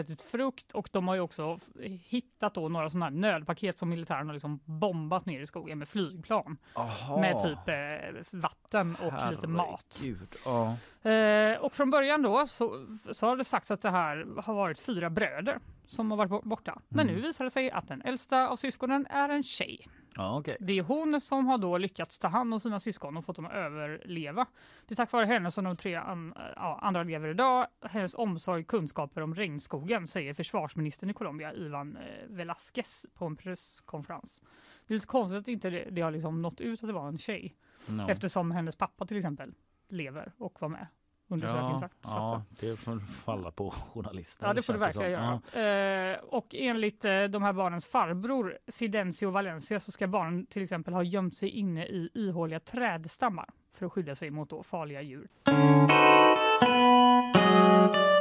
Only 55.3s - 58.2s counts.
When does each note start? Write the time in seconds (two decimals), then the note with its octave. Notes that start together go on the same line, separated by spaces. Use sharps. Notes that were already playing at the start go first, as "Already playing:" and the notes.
55.47 D3 C#4
55.89 D#4 F#4 A4 B4 C5
56.36 A4
56.62 B3 B4
57.35 F#3 G#3 G#4 D#5
57.94 D5